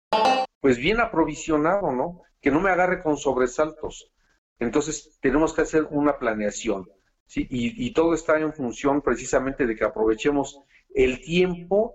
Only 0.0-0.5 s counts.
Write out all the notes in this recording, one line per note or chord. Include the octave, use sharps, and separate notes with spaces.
A3
C4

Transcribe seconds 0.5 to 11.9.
pues bien aprovisionado, ¿no? Que no me agarre con sobresaltos. Entonces tenemos que hacer una planeación, ¿sí? Y, y todo está en función precisamente de que aprovechemos el tiempo